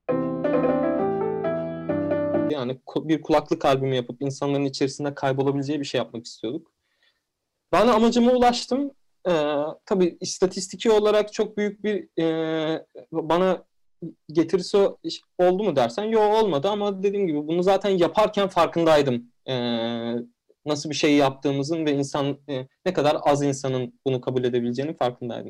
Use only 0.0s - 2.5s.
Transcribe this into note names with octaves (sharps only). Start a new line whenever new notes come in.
E2 C3 E3 C4
D4
E2 E3 C4
C4
D4
E4
A2 E3 G4
A4
E2 E3 E4
G2 E3 D4
D4
A2 E3 D4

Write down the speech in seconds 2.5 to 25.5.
Yani bir kulaklık albümü yapıp insanların içerisinde kaybolabileceği bir şey yapmak istiyorduk. Ben amacıma ulaştım. Ee, tabii istatistiki olarak çok büyük bir e, bana getirisi oldu mu dersen yok olmadı ama dediğim gibi bunu zaten yaparken farkındaydım. Ee, nasıl bir şey yaptığımızın ve insan e, ne kadar az insanın bunu kabul edebileceğinin farkındaydım